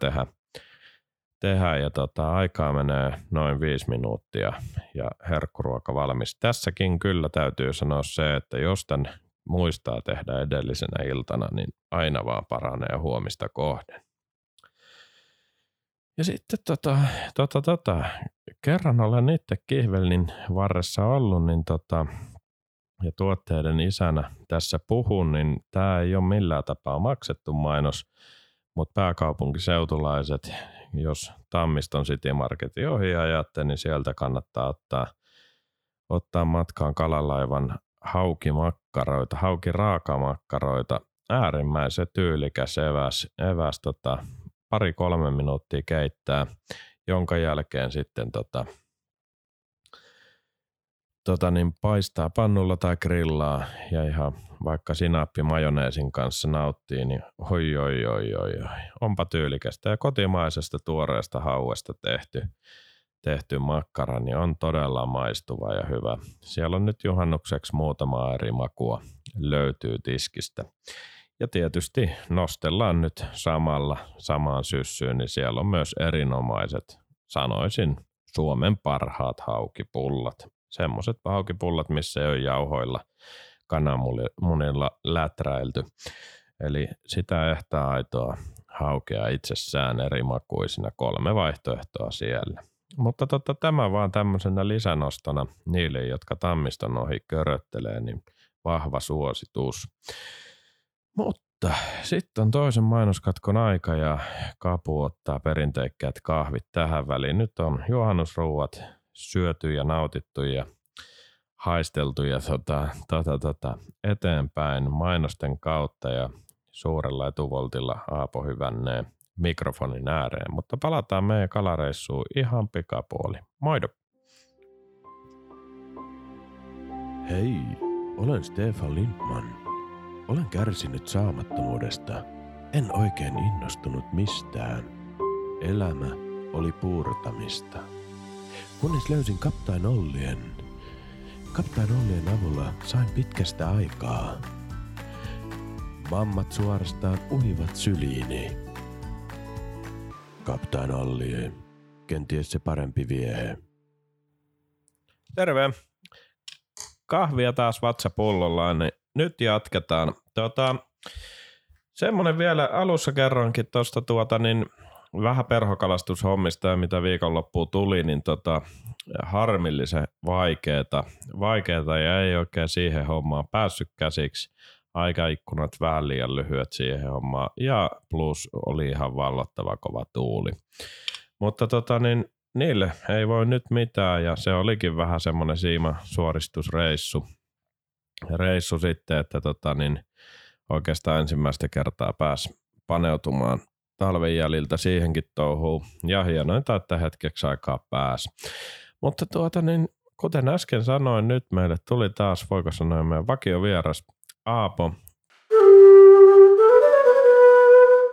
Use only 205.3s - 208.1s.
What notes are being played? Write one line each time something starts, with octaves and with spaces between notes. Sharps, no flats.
A4
G4
A4
B4
D5
C#5
B4
C#5
B4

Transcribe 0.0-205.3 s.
tehdä tehdä ja tota, aikaa menee noin viisi minuuttia ja herkkuruoka valmis. Tässäkin kyllä täytyy sanoa se, että jos tämän muistaa tehdä edellisenä iltana, niin aina vaan paranee huomista kohden. Ja sitten tota, tota, tota, kerran olen itse kihvelin varressa ollut, niin tota, ja tuotteiden isänä tässä puhun, niin tämä ei ole millään tapaa maksettu mainos, mutta pääkaupunkiseutulaiset jos Tammiston City Marketin ohi ajatte, niin sieltä kannattaa ottaa, ottaa matkaan kalalaivan haukimakkaroita, haukiraakamakkaroita. Äärimmäisen tyylikäs eväs, eväs tota, pari-kolme minuuttia keittää, jonka jälkeen sitten tota, tota niin, paistaa pannulla tai grillaa ja ihan vaikka sinappi majoneesin kanssa nauttii, niin oi oi oi oi oi. Onpa tyylikästä ja kotimaisesta tuoreesta hauesta tehty, tehty makkara, niin on todella maistuva ja hyvä. Siellä on nyt juhannukseksi muutama eri makua löytyy tiskistä. Ja tietysti nostellaan nyt samalla samaan syssyyn, niin siellä on myös erinomaiset, sanoisin, Suomen parhaat haukipullat semmoiset haukipullat, missä ei ole jauhoilla kananmunilla läträilty. Eli sitä ehtää aitoa haukea itsessään eri makuisina, kolme vaihtoehtoa siellä. Mutta tota, tämä vaan tämmöisenä lisänostona niille, jotka tammiston ohi köröttelee, niin vahva suositus. Mutta sitten on toisen mainoskatkon aika ja Kapu ottaa perinteikkäät kahvit tähän väliin. Nyt on juhannusruuat syöty ja nautittu ja haisteltu ja tota, tota, tota, eteenpäin mainosten kautta ja suurella etuvoltilla Aapo hyvännee mikrofonin ääreen. Mutta palataan meidän kalareissuun ihan pikapuoli. Moido! Hei, olen Stefan Lindman. Olen kärsinyt saamattomuudesta. En oikein innostunut mistään. Elämä oli puurtamista kunnes löysin Kaptain Ollien. Kaptain Ollien avulla sain pitkästä aikaa. Mammat suorastaan uivat syliini. Kaptain Ollie, kenties se parempi vie. Terve. Kahvia taas vatsapullollaan, niin nyt jatketaan. Tota, semmonen vielä alussa kerronkin tuosta tuota, niin vähän perhokalastushommista ja mitä viikonloppuun tuli, niin tota, harmillisen vaikeeta, vaikeeta ja ei oikein siihen hommaan päässyt käsiksi. Aikaikkunat vähän liian lyhyet siihen hommaan ja plus oli ihan vallottava kova tuuli. Mutta tota, niin, niille ei voi nyt mitään ja se olikin vähän semmoinen siima suoristusreissu. Reissu sitten, että tota, niin, oikeastaan ensimmäistä kertaa pääsi paneutumaan talven jäljiltä siihenkin touhuun. Ja hienointa, että hetkeksi aikaa pääsi. Mutta tuota niin, kuten äsken sanoin, nyt meille tuli taas, voiko sanoa meidän vakiovieras Aapo.